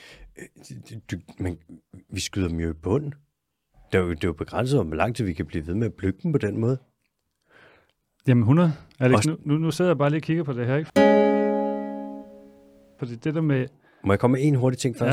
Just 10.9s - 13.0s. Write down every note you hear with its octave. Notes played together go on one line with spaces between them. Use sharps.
G#3 C#4